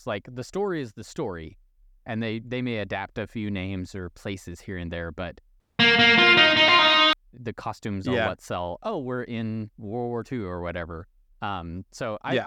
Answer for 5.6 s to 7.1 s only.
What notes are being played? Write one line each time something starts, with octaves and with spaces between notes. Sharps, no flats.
A#3
A#3
F4
D#4
D#4
F4
D#4